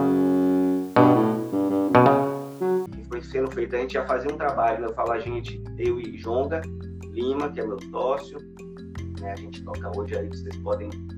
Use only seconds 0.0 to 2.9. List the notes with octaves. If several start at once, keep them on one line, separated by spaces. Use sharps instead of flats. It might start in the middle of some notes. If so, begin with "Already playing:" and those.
Already playing: F#2 C#3
G2 B2
A2
G2
G2
F#2
B2
C#3
F#3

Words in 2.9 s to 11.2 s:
foi sendo feito. A gente já fazia um trabalho, eu falo a gente, eu e Jonga Lima, que é meu sócio, né, a gente toca hoje aí, vocês podem,